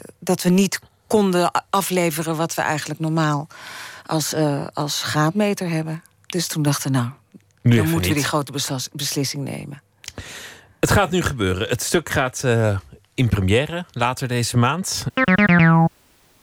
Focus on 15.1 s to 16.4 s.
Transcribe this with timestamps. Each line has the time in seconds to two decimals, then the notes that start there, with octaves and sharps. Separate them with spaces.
15.17 C4
15.28 F#3
15.38 G#3
15.49 F3
15.59 E3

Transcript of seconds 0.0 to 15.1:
dat we niet konden afleveren wat we eigenlijk normaal als, als graadmeter hebben. Dus toen dachten we, nou, nu dan moeten we die grote beslissing nemen. Het gaat nu gebeuren. Het stuk gaat uh, in première later deze maand.